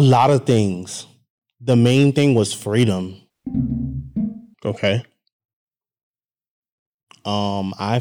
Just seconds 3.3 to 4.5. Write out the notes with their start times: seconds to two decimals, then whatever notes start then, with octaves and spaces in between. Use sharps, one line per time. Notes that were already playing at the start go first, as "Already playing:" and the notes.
3.47 C4
3.54 C#2 C3 A3 B3
3.70 A#3 C4
4.16 G#3 A#3